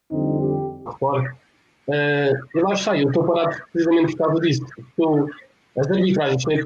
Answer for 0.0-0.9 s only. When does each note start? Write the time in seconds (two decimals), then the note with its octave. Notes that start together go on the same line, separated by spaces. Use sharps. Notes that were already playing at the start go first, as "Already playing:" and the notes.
0.11 F2 D3 G3 C4 D#4
0.41 G4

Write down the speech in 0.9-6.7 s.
recordo. Uh, e lá está, eu estou parado precisamente por causa disso. Porque as arbitragens neste